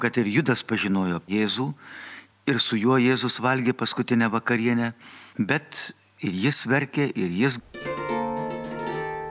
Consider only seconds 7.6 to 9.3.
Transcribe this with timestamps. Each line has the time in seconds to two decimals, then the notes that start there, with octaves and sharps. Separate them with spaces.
7.74 D5
7.81 D3 C5
7.97 A#4
8.09 A#3 A4
8.37 D#3
8.50 A4
8.64 D#3
8.71 A#4
8.79 A4
8.87 G4
8.92 D#3 A4